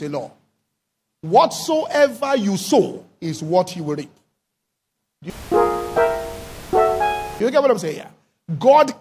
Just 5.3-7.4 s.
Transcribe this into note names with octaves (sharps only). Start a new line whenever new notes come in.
F4 G#4 A#4
A#4 E5 G5
F#4 A4 E5
G#5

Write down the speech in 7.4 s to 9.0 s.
you get what I'm saying here? God